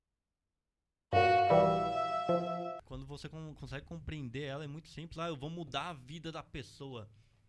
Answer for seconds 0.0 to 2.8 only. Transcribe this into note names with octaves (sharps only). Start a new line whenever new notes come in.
G2 A#2 F#4 F5
A#1 E3 G3 E5
F3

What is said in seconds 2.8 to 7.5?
Quando você con- consegue compreender ela, é muito simples. Ah, eu vou mudar a vida da pessoa.